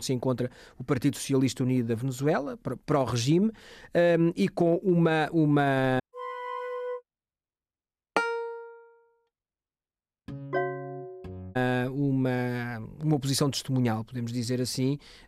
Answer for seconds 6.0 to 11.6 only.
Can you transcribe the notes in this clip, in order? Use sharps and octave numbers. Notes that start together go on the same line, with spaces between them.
B4 C6
A#4
C#3
F#4 C#5 F5
F#2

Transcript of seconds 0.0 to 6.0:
se encontra o Partido Socialista Unido da Venezuela, para o regime, e com uma, uma,